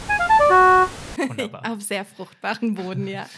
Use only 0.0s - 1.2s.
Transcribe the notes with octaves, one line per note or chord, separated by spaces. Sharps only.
G#5
F5
A5
D5
F#4